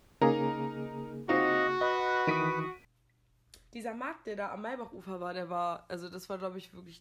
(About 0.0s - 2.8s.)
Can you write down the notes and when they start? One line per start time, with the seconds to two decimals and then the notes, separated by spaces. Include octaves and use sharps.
0.21 C#3 A#3 D#4 G#4 A#4 A#5
1.29 C4 D#4 F4 F#4 D#5
1.81 B4 D#5
2.27 D#3 E3 D#6 B6 D7 D#7